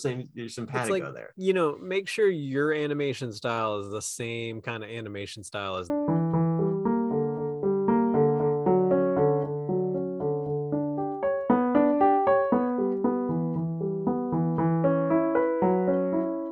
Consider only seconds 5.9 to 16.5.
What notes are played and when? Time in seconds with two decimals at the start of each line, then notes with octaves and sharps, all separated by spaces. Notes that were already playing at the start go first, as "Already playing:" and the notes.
Already playing: D4
6.08 E3
6.33 E3
6.59 G3
6.85 A#3
7.11 D3
7.37 D3
7.63 G3
7.88 A#3
8.14 D3
8.40 D3
8.66 F#3
8.91 C#4
9.17 D3
9.43 D3
9.69 F#3
9.94 C#4
10.20 D3
10.46 D3
10.72 D4
10.98 G4
11.23 C#5
11.50 B3
11.75 D4
12.01 G4
12.27 C#5
12.52 B3
12.78 G3
13.04 B3
13.29 E3
13.56 E3
13.81 G3
14.07 B3
14.32 E3
14.58 E3
14.84 C#4
15.10 E4
15.35 B4
15.62 F#3
15.88 C#4
16.13 E4